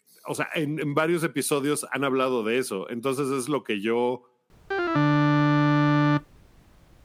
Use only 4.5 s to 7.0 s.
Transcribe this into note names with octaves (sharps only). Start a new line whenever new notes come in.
G4
F4
E4
D3 D4